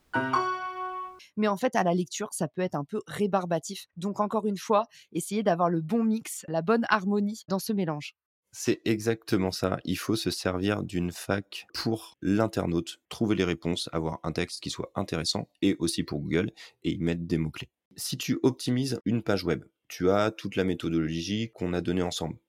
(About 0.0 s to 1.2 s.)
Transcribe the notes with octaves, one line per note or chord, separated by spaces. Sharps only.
C3 A#5 F#6
F#4 C#6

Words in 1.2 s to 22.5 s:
Mais en fait, à la lecture, ça peut être un peu rébarbatif. Donc, encore une fois, essayez d'avoir le bon mix, la bonne harmonie dans ce mélange. C'est exactement ça. Il faut se servir d'une fac pour l'internaute, trouver les réponses, avoir un texte qui soit intéressant et aussi pour Google et y mettre des mots-clés. Si tu optimises une page web, tu as toute la méthodologie qu'on a donnée ensemble.